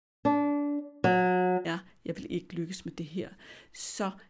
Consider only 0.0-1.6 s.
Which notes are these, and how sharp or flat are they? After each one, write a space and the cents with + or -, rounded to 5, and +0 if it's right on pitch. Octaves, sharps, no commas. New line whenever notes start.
D4 -25
F#3 -25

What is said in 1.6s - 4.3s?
er, jeg vil ikke lykkes med det her, så